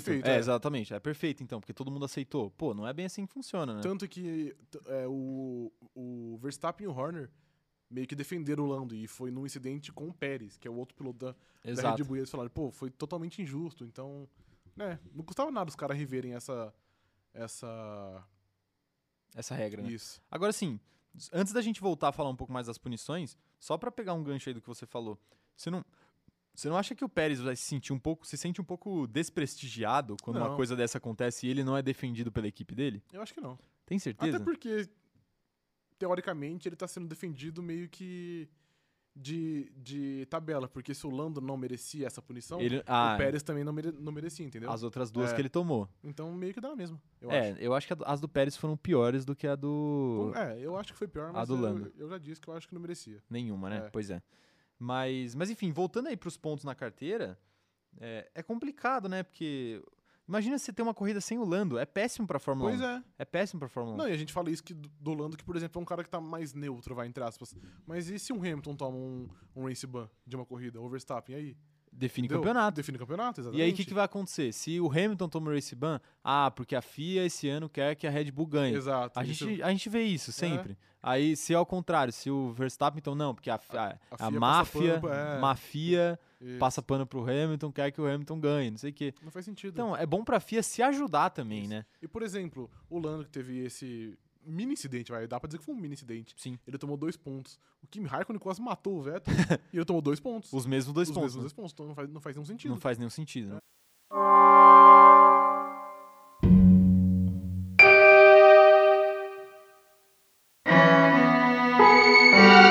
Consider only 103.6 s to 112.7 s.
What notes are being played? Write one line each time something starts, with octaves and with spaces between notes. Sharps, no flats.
G3 C#4 D5 C6
F#2
G4 D#5 D7
E3 C#4
B3
G#4 A5 B5 C#7
G3 F#4 G4 A4 F#5 F6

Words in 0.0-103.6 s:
defeito. é, é. exatamente. É perfeito, então, porque todo mundo aceitou. Pô, não é bem assim que funciona, né? Tanto que é, o, o Verstappen e o Horner, meio que defenderam o Lando. E foi num incidente com o Pérez, que é o outro piloto da, da. Red Bull. E eles falaram, pô, foi totalmente injusto. Então, né, não custava nada os caras reverem essa. Essa. Essa regra, né? Isso. Agora sim, antes da gente voltar a falar um pouco mais das punições, só pra pegar um gancho aí do que você falou, você não, você não acha que o Pérez vai se sentir um pouco, se sente um pouco desprestigiado quando uma Não. coisa dessa acontece e ele não é defendido pela equipe dele? Eu acho que não. Tem certeza? Até porque, teoricamente, ele tá sendo defendido meio que de, de tabela. Porque se o Lando não merecia essa punição, Ele, ah, o Pérez também não, mere- não merecia, entendeu? as outras duas É. que ele tomou. Então meio que dá mesmo. Eu é, acho. eu acho que a as do Pérez foram piores do que a do É, eu acho que foi pior, mas do eu, Lando. eu já disse que eu acho que não merecia. nenhuma, né? É. Pois é. Mas, mas enfim, voltando aí pros pontos na carteira, é, é complicado, né? Porque imagina você ter uma corrida sem o Lando, é péssimo pra Fórmula Pois 1. é. É péssimo pra Fórmula 1. Não, e a gente fala isso que do do Lando, que, por exemplo, é um cara que tá mais neutro, vai, entre aspas. Mas e se um Hamilton toma um, um race ban de uma corrida, Verstappen, e aí? Define Entendeu? campeonato. Define campeonato, E exatamente. aí, o que, que vai acontecer? Se o Hamilton toma o race ban, ah, porque a FIA esse ano quer que a Red Bull ganhe. Exato. A isso- É. gente, a gente vê isso sempre. Aí, se ao contrário, se o Verstappen, então não, porque a, a, a a máfia, pano, é. isso. passa pano pro Hamilton, quer que o Hamilton ganhe, não sei o quê. Não faz sentido. Então, é bom pra FIA se ajudar também, Isso. né? E, por exemplo, o Lando que teve esse mini incidente, vai, dá pra dizer que foi um mini incidente. Sim. Ele tomou dois pontos. O Kimi Raikkonen quase matou o Vettel e ele tomou dois pontos. Os mesmos dois Os pontos. mesmos né? dois pontos, então não faz, não faz nenhum sentido. Não faz nenhum sentido, não É.